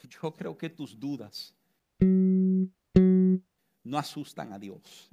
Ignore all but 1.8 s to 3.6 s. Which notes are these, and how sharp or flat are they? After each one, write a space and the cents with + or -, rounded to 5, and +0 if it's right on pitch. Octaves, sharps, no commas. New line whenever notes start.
F#3 +25
F#3 +10